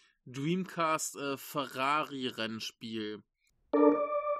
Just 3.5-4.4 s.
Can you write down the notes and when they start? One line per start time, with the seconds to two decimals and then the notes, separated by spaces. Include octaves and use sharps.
3.73 D4 A4 A#4 D5
3.92 D5